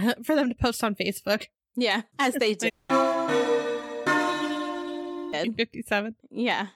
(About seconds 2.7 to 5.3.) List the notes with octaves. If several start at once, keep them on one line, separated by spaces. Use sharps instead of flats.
C4 E4
A#3 D4
D4 F4